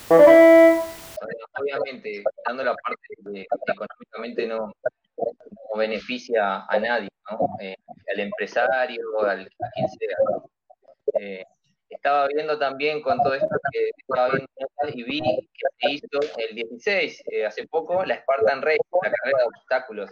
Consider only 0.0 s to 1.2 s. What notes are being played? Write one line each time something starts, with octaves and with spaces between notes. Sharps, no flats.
E3
D4
E4